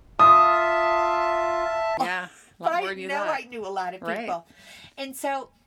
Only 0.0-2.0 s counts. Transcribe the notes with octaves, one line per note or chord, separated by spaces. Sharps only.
F4 E5 A5 D#6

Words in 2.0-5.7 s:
Yeah, but I know thought. I knew a lot of people. Right. And so